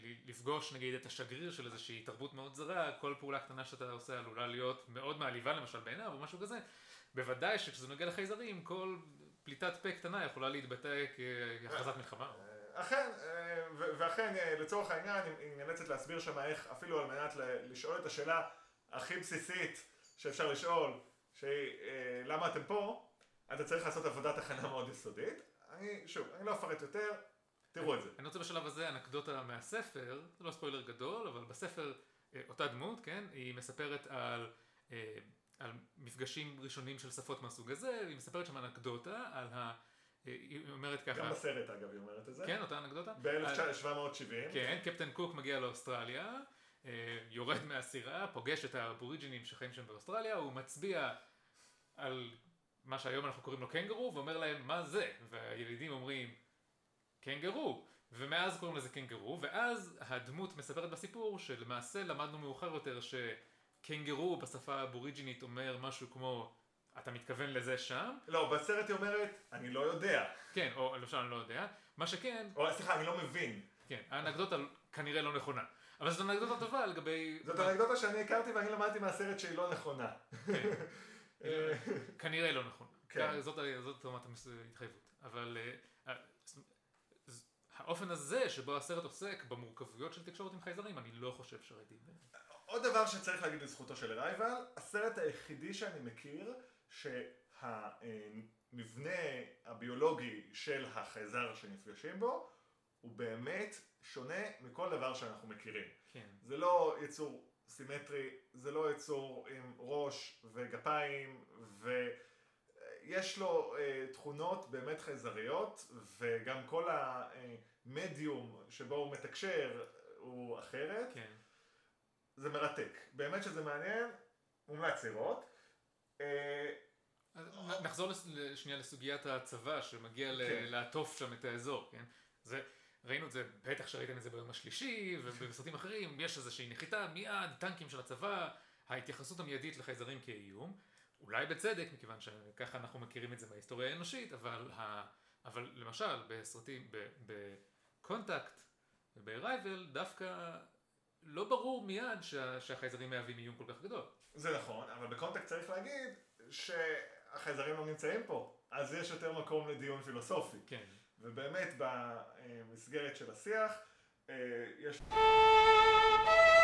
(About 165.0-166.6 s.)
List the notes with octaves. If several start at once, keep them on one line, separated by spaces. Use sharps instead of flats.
A4
E5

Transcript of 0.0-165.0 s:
לפגוש נגיד את השגריר של איזושהי תרבות מאוד זרה, כל פעולה קטנה שאתה עושה עלולה להיות מאוד מעליבה למשל בעיניו או משהו כזה. בוודאי שכשזה נוגע לחייזרים, כל פליטת פה קטנה יכולה להתבטא כהכרזת מלחמה. אכן, אה, ואכן אה, לצורך העניין היא נאלצת להסביר שם איך אפילו על מנת לשאול את השאלה הכי בסיסית שאפשר לשאול, שהיא אה, למה אתם פה, אתה צריך לעשות עבודת הכנה מאוד יסודית. אני, שוב, אני לא אפרט יותר, תראו את זה. אני רוצה בשלב הזה אנקדוטה מהספר, זה לא ספוילר גדול, אבל בספר אותה דמות, כן, היא מספרת על, על מפגשים ראשונים של שפות מהסוג הזה, היא מספרת שם אנקדוטה על ה... היא אומרת ככה... גם בסרט אגב היא אומרת את זה. כן, אותה אנקדוטה. ב-1770. כן, קפטן קוק מגיע לאוסטרליה, אה, יורד מהסירה, פוגש את האבוריג'ינים שחיים שם באוסטרליה, הוא מצביע על מה שהיום אנחנו קוראים לו קנגרו, ואומר להם מה זה, והילידים אומרים קנגרו, ומאז קוראים לזה קנגרו, ואז הדמות מספרת בסיפור שלמעשה למדנו מאוחר יותר שקנגרו בשפה האבוריג'ינית אומר משהו כמו אתה מתכוון לזה שם? לא, בסרט היא אומרת, אני לא יודע. כן, או למשל אני לא יודע. מה שכן... או סליחה, אני לא מבין. כן, האנקדוטה כנראה לא נכונה. אבל זאת אנקדוטה טובה לגבי... זאת אנקדוטה שאני הכרתי ואני למדתי מהסרט שהיא לא נכונה. כן. כנראה לא נכונה. כן. זאת רמת ההתחייבות. אבל אה, האופן הזה שבו הסרט עוסק במורכבויות של תקשורת עם חייזרים, אני לא חושב שראיתי. עוד דבר שצריך להגיד לזכותו של רייבל, הסרט היחידי שאני מכיר שהמבנה הביולוגי של החייזר שנפגשים בו הוא באמת שונה מכל דבר שאנחנו מכירים. כן. זה לא יצור סימטרי, זה לא יצור עם ראש וגפיים ויש לו אה, תכונות באמת חייזריות וגם כל המדיום שבו הוא מתקשר הוא אחרת. כן. זה מרתק. באמת שזה מעניין, מומלץ לראות. אה, נחזור שנייה לסוגיית הצבא שמגיע כן. לעטוף שם את האזור, כן? זה, ראינו את זה, בטח שראיתם את זה ביום השלישי ובסרטים אחרים, יש איזושהי נחיתה מיד, טנקים של הצבא, ההתייחסות המיידית לחייזרים כאיום, אולי בצדק, מכיוון שככה אנחנו מכירים את זה מההיסטוריה האנושית, אבל, ה, אבל למשל בסרטים, בקונטקט ובארייבל, דווקא לא ברור מיד שה, שהחייזרים מהווים איום כל כך גדול. זה נכון, אבל בקונטקסט צריך להגיד שהחייזרים לא נמצאים פה, אז יש יותר מקום לדיון פילוסופי. כן. ובאמת במסגרת של השיח, אה, יש